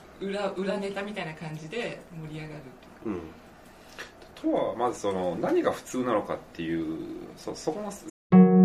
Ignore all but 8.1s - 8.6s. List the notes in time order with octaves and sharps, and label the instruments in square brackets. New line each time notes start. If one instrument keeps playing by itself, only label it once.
[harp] F#3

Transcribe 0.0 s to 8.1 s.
裏裏ネタみたいな感じで盛り上がるうんとはまずその何が普通なのかっていうそそこの